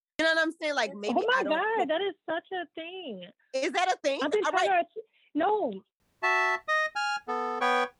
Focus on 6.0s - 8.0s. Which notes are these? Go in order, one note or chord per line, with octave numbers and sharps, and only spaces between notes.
F#4 E5 A5
D#5 D#6
G#5 F6
B3 A4
B3 B4 C#5 G5 C#6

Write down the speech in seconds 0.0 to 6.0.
You know what I'm saying? Like oh maybe. Oh my god, that is such a thing. Is that a thing? I've been trying right. to, no.